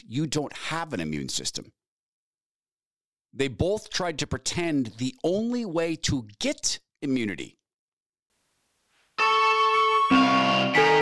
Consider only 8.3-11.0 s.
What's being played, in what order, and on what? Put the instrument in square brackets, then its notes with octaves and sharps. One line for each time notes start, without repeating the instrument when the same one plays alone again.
[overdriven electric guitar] A4 [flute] C#6
[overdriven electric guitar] C2 F5 [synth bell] C4
[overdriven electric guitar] D#3 A#4 [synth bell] A4 G#5 B6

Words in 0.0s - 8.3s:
you don't have an immune system. They both tried to pretend the only way to get immunity